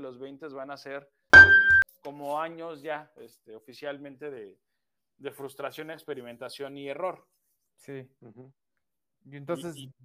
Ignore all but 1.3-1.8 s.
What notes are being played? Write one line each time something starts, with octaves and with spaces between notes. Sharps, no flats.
G6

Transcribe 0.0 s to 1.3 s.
los 20 van a ser